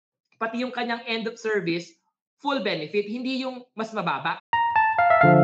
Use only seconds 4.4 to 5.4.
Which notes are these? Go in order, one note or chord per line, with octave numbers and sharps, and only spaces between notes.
A#5
A5
F5
E5
D3 F3 F5